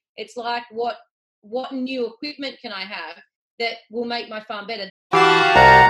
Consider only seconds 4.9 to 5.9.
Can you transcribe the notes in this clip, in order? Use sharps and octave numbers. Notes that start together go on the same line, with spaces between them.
E3 F#4 G4 F5 A5
C2 F#5 A#5